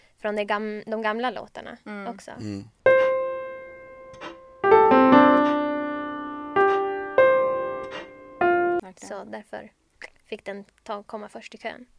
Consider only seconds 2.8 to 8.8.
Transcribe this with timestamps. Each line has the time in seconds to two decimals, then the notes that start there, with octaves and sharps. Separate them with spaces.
2.86 C5
4.64 G4
4.71 A4
4.91 C4
5.12 D4
6.56 G4
7.18 C5
8.41 F4